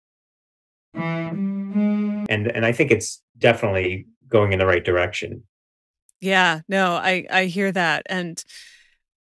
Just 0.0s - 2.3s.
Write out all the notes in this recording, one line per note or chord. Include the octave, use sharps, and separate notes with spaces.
E3
G3
G#3